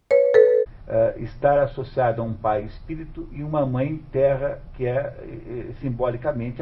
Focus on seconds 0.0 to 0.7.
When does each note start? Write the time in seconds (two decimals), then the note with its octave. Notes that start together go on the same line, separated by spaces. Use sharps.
0.11 B4 C#5
0.34 A4 B4